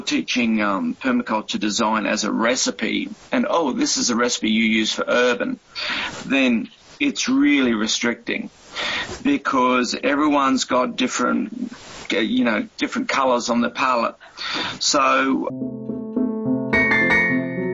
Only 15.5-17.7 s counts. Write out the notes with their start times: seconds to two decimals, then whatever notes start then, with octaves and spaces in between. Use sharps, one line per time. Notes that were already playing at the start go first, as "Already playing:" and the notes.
Already playing: C3
15.61 A3
15.89 A3
16.16 A3
16.45 C3
16.73 A3 A#6 C#7
16.91 A6 C7
17.01 F3
17.10 A#6 C#7
17.29 C3
17.57 F#3